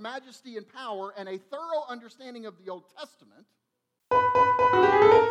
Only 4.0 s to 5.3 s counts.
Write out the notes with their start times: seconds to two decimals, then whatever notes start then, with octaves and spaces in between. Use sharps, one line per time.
4.11 B4
4.35 B4
4.59 B4
4.73 F#4
4.83 G4
4.92 G#4
5.02 A4
5.11 A#4